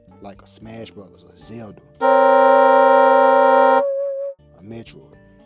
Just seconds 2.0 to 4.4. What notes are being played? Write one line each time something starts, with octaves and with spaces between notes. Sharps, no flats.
C4 A#4 C#5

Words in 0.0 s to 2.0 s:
like a Smash Brothers, a Zelda,